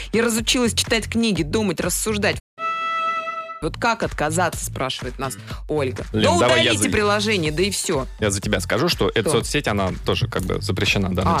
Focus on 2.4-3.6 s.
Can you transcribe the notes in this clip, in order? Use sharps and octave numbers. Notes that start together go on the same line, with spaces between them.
E5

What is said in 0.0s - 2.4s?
Я разучилась читать книги, думать, рассуждать.